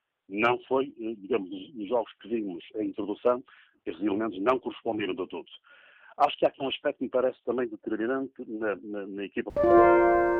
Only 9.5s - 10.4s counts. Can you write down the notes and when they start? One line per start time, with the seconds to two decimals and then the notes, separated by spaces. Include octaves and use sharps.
9.57 D5
9.64 F4
9.71 C5
9.78 A#4